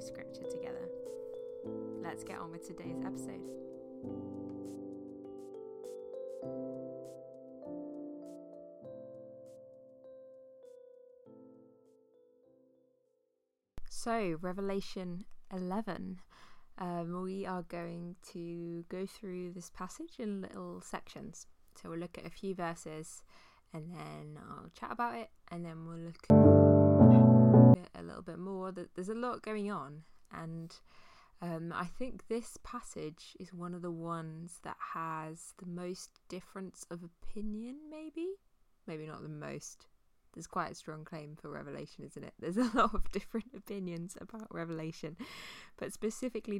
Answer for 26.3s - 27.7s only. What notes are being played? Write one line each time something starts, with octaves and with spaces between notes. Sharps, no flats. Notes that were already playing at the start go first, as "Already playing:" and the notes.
Already playing: G2 D3 A3
G2 D3 A3
B2 A3 C#4
B2 A3 C#4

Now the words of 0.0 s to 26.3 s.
scripture together. Let's get on with today's episode. So, Revelation 11. Um, we are going to go through this passage in little sections. So, we'll look at a few verses and then I'll chat about it and then we'll look